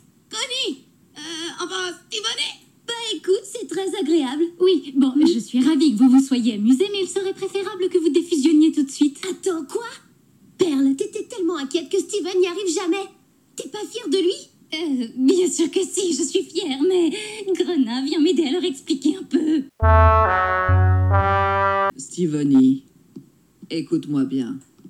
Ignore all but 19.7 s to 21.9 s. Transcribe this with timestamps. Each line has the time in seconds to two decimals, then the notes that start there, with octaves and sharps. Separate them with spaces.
19.82 E2 A3
20.26 F#3
20.68 F#2
21.12 G3